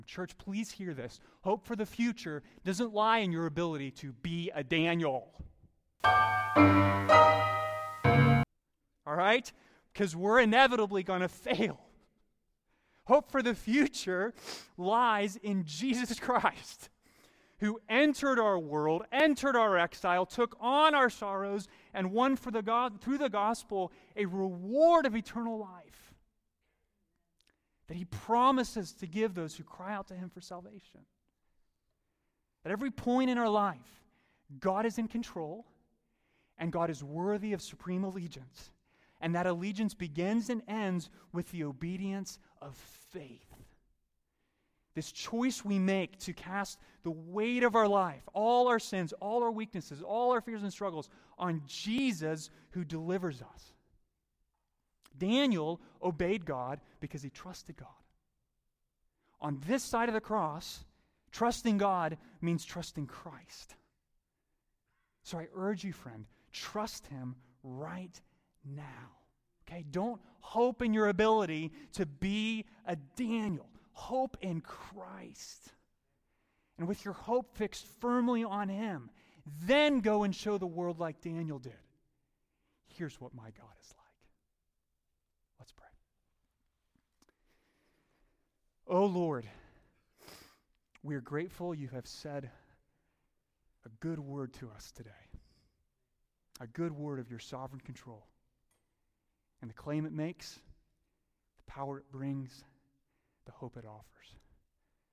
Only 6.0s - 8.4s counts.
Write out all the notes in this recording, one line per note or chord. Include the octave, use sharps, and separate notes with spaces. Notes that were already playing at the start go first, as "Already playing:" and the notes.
F#5 A5 D6 G6
G2 D4 E6 C7 D7
D#5 G5 A#5 D#6 B6
C#2 A#3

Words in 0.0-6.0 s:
Church, please hear this. Hope for the future doesn't lie in your ability to be a Daniel.